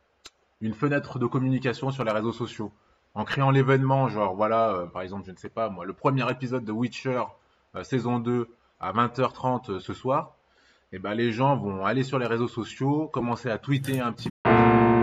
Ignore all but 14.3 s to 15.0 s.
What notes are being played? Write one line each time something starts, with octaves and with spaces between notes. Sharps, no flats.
C2 A#2 A3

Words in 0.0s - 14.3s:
une fenêtre de communication sur les réseaux sociaux. En créant l'événement, genre, voilà, par exemple, je ne sais pas, moi, le premier épisode de Witcher, saison 2, à 20h30 ce soir, eh ben les gens vont aller sur les réseaux sociaux, commencer à tweeter un petit